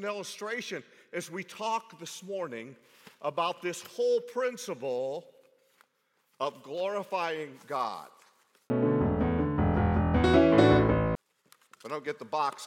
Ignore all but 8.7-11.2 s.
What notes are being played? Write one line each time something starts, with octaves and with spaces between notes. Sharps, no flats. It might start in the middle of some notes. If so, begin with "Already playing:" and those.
Already playing: B2 A3 C#4
D3
E1
E2
D3
E1
E1
E1
E2
F#4
E3 C#4 E4
A2
D4 F#4
A1
A1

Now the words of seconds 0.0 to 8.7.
illustration as we talk this morning about this whole principle of glorifying God.